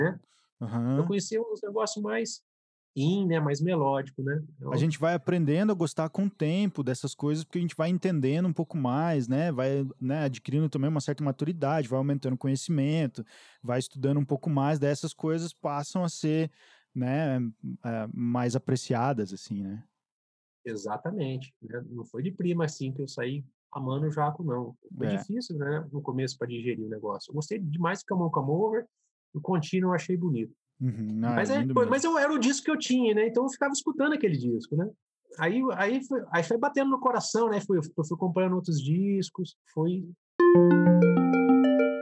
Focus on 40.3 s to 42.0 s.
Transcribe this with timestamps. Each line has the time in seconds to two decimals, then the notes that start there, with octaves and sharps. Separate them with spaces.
40.40 F4
40.55 F3
40.71 D4
40.86 F3
41.02 A#4
41.17 C4
41.33 A#4
41.49 C4
41.64 D5
41.79 A#4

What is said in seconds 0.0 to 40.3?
né? Uhum. Eu conheci uns negócios mais in, né, mais melódico, né? Então... A gente vai aprendendo a gostar com o tempo dessas coisas, porque a gente vai entendendo um pouco mais, né? Vai né, adquirindo também uma certa maturidade, vai aumentando conhecimento, vai estudando um pouco mais, dessas coisas passam a ser né, é, mais apreciadas, assim, né? Exatamente. Né? Não foi de prima assim que eu saí amando o Jaco, não. Foi é. difícil, né, no começo para digerir o negócio. Eu gostei demais do Come On Come Over, o contínuo eu achei bonito. Uhum, não, mas, é, mas eu era o disco que eu tinha, né? Então eu ficava escutando aquele disco, né? Aí, aí, foi, aí foi batendo no coração, né? Fui, eu fui comprando outros discos, foi